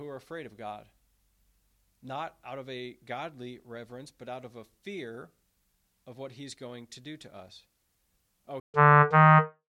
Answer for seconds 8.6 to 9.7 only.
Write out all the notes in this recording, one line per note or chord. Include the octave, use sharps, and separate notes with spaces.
D3
D#3